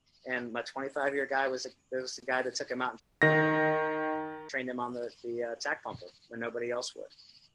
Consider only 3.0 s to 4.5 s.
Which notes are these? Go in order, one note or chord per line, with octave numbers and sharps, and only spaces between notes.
D#3 A#6